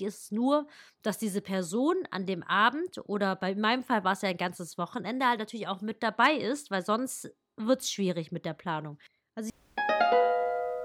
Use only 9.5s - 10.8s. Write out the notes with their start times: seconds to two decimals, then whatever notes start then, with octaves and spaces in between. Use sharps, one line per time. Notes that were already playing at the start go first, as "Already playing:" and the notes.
9.78 G#5
9.89 D#5
10.00 F5
10.12 B4